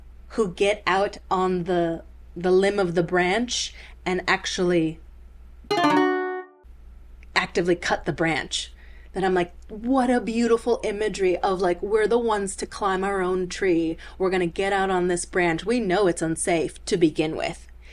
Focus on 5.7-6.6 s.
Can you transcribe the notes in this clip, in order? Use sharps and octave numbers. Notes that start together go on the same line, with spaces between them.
G#4
F4
D4
F#3
F#4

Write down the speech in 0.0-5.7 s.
who get out on the the limb of the branch and actually